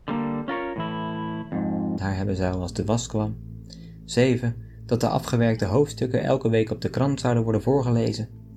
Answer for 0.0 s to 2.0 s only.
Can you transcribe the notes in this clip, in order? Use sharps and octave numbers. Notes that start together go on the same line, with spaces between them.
D3 G3 A#3
C#4 F4 A#4 C#5
A2 E3 E4
F2 G#2